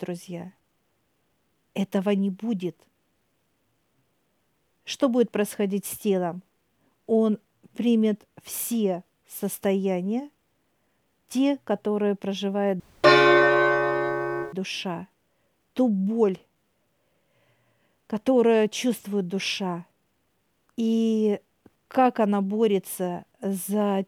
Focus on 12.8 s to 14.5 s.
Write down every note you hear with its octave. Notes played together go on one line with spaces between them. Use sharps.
C#3 F4 D5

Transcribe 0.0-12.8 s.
друзья. Этого не будет. Что будет происходить с телом? Он примет все состояния, те, которые проживает